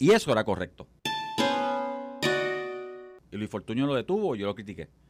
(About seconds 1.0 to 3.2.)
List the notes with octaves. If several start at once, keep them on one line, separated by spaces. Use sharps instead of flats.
A5
B3 C#4 C5
F#4 D5 D#5